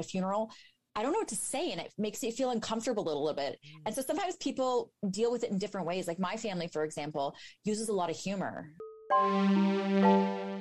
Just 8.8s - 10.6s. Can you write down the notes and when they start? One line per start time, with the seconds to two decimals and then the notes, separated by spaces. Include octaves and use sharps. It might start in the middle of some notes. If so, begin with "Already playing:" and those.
Already playing: A4
9.10 G3 D5 G5 C6
9.56 G3 E4
9.87 G3
10.03 B4 F5 A5